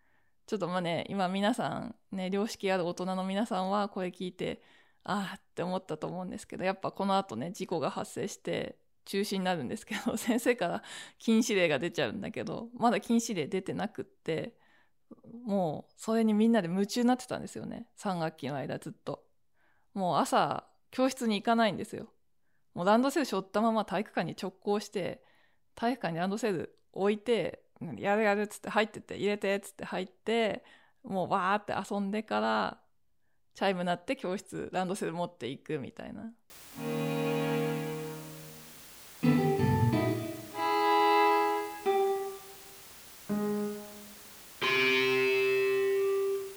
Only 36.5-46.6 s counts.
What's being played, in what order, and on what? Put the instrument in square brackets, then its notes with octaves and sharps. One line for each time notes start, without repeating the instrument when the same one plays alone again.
[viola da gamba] D#3 A#3 C#4
[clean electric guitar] D3 D#3 B3 C4 A4 B4
G4
C#2 G2 B2 A4
A#2
G#3 D#4 E4 F#4
[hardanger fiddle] E4 G#4
[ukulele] G4
[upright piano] G#3
[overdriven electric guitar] G4 C6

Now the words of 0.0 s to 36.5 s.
ちょっとまあね、今皆さん、ね、良識ある大人の皆さんはこれ聞いて、ああって思ったと思うんですけど、やっぱこの後ね、事故が発生して中止になるんですけど、 先生から禁止令が出ちゃうんだけど、まだ禁止令出てなくって、もうそれにみんなで夢中になってたんですよね。3学期の間ずっと。もう朝、教室に行かないんですよ。もうランドセル背負ったまま体育館に直行して、体育館にランドセル置いて、やるやるっつって入ってて、入れてっつって入って、もうわーって遊んでから、チャイム鳴って教室、ランドセル持っていくみたいな。